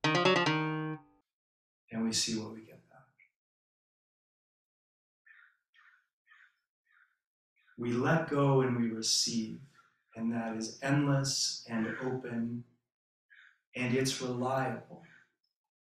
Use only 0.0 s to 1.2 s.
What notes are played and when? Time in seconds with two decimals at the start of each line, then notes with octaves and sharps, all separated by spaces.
0.04 D#3
0.15 F3
0.25 F#3
0.36 F3
0.46 D#3